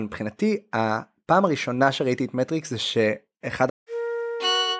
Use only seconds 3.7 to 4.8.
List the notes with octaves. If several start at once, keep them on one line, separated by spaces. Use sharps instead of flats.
A#4
F#4 F#6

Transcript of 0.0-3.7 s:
מבחינתי הפעם הראשונה שראיתי את מטריקס זה שאחד